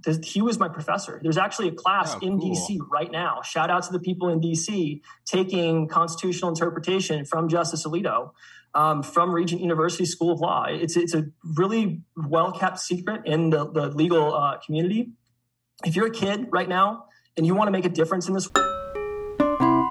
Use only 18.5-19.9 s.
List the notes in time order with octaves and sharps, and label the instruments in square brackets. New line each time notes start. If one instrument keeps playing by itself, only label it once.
[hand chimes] C#5 [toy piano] E6
[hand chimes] G#4
[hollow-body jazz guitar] D4 [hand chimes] C6 D6
[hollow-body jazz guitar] C3 E4 [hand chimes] F#5 B5 C6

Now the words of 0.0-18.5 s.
He was my professor. There's actually a class oh, in cool. DC right now. Shout out to the people in DC taking constitutional interpretation from Justice Alito um, from Regent University School of Law. It's it's a really well kept secret in the, the legal uh, community. If you're a kid right now and you want to make a difference in this